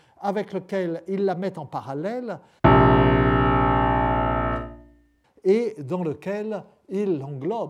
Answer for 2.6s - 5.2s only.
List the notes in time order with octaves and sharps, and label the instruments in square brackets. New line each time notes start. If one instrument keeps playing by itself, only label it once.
[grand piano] A#1 C3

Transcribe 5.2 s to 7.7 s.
et dans lequel il